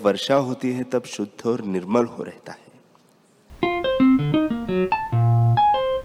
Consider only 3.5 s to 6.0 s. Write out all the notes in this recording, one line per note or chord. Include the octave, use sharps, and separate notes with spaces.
F4
C5
C4
D3
D#4
A#3
F#3
A5
A#2
G#5
C5